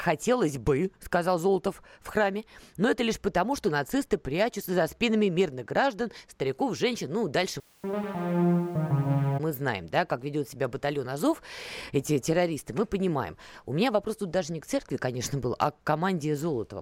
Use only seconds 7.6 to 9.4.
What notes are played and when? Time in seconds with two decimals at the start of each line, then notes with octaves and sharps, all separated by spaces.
7.84 G3
7.93 G#3
8.03 G3
8.14 F3
8.75 D#3
8.90 C#3
9.06 C#3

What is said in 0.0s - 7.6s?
хотелось бы, сказал Золотов в храме, но это лишь потому, что нацисты прячутся за спинами мирных граждан, стариков, женщин, ну, дальше